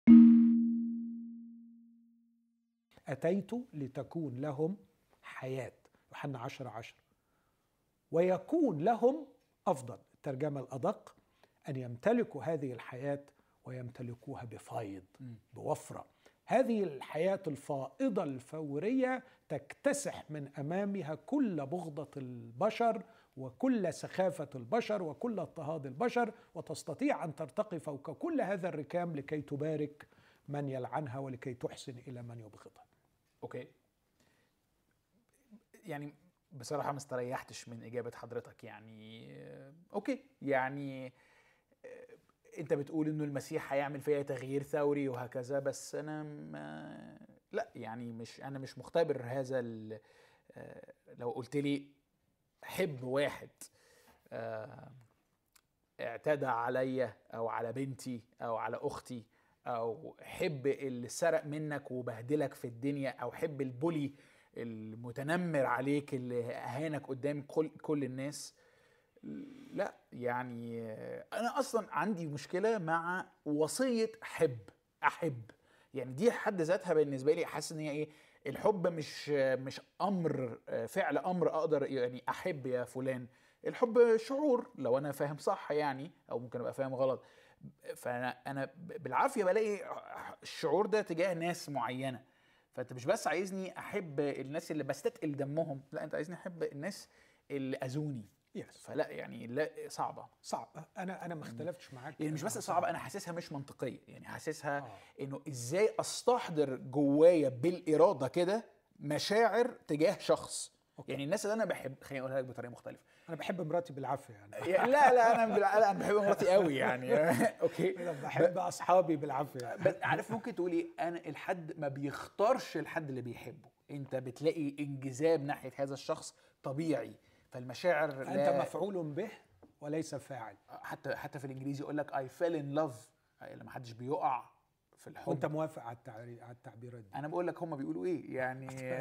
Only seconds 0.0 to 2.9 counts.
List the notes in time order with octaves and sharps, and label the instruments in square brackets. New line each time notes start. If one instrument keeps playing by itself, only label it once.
[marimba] A#3 D#4